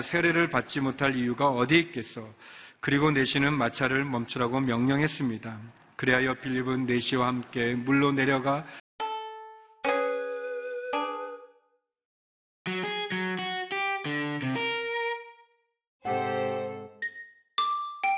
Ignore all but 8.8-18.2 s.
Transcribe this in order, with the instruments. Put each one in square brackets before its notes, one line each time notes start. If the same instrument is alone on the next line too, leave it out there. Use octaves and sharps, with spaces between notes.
[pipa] A4
[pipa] C#4 G#4 [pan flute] B4
[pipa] D4 G#4
[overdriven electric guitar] F#3
G#4
F#3
F#4
G4
D3
C3
A#4
[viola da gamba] G#2 C3 A4 [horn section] G4 [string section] C5 [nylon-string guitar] F#5
[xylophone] A#6
D6
G5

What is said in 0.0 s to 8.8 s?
세례를 받지 못할 이유가 어디 있겠어? 그리고 네시는 마차를 멈추라고 명령했습니다. 그리하여 빌립은 네시와 함께 물로 내려가